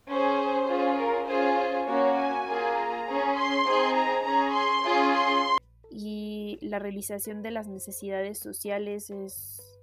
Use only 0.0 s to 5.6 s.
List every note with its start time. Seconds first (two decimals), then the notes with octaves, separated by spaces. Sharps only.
0.09 C#4 G#4 C5
0.68 C#4 F4 G#4
0.98 A#4
1.28 C#4 F4 G#4 C5
1.87 A#3 C#4 F#4 C#5
2.17 G#5
2.47 A#3 F4 G#4
2.76 A#5
3.07 C#4 G#4
3.36 C6
3.66 C4 D#4 G#4
3.96 A#5
4.24 C#4 G#4 A#5
4.54 C6
4.84 C#4 F4 G#4
5.13 C6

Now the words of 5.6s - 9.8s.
y la realización de las necesidades sociales es